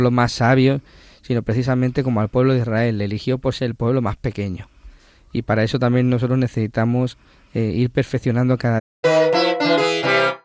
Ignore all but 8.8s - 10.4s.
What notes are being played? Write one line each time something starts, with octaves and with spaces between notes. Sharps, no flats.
D#3 B4
F3 E4
E3 D4
E3 G#4
C3 E3 G3